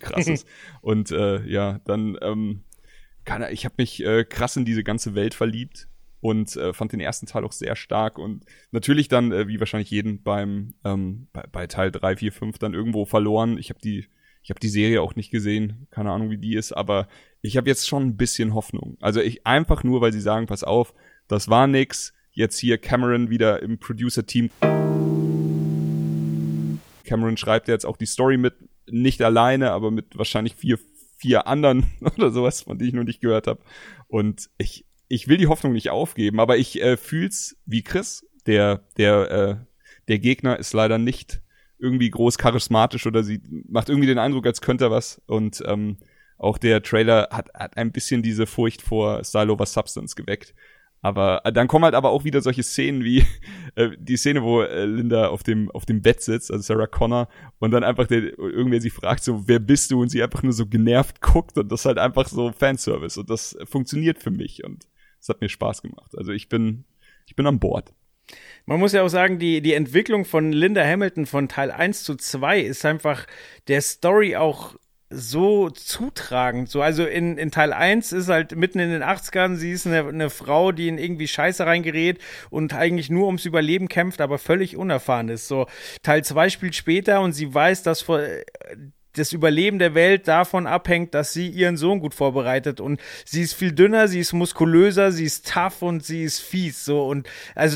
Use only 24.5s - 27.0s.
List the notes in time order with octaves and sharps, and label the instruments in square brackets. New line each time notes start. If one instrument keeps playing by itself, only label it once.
[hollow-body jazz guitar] A2 D#3 E4 G4 A#4 D#5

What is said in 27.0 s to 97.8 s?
Cameron schreibt jetzt auch die Story mit, nicht alleine, aber mit wahrscheinlich vier, vier anderen oder sowas, von denen ich noch nicht gehört habe. Und ich, ich will die Hoffnung nicht aufgeben, aber ich äh, fühl's wie Chris. Der, der, äh, der Gegner ist leider nicht irgendwie groß charismatisch oder sie macht irgendwie den Eindruck, als könnte er was. Und ähm, auch der Trailer hat, hat ein bisschen diese Furcht vor Style over Substance geweckt. Aber äh, dann kommen halt aber auch wieder solche Szenen wie äh, die Szene, wo äh, Linda auf dem auf dem Bett sitzt, also Sarah Connor, und dann einfach der, irgendwer sie fragt so, wer bist du? Und sie einfach nur so genervt guckt und das ist halt einfach so Fanservice und das funktioniert für mich und es hat mir Spaß gemacht. Also ich bin ich bin an Bord. Man muss ja auch sagen, die, die Entwicklung von Linda Hamilton von Teil 1 zu 2 ist einfach der Story auch so zutragend. So, also in, in Teil 1 ist halt mitten in den 80ern, sie ist eine, eine Frau, die in irgendwie Scheiße reingerät und eigentlich nur ums Überleben kämpft, aber völlig unerfahren ist. So, Teil 2 spielt später und sie weiß, dass vor das Überleben der Welt davon abhängt, dass sie ihren Sohn gut vorbereitet und sie ist viel dünner, sie ist muskulöser, sie ist tough und sie ist fies so und also